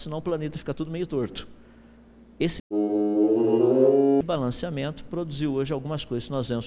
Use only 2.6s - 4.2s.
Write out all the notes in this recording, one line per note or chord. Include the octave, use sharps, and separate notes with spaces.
G#2
G#2
G#2
A2
A#2
A2
A#2
B2
C3
C#3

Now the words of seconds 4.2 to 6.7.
balanceamento produziu hoje algumas coisas que nós vemos,